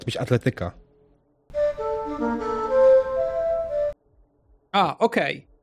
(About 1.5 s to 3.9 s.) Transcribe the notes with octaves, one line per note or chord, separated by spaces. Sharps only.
D5
A4
D4
A#3
A4
C5
E5
D5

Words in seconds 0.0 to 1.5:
być atletyka.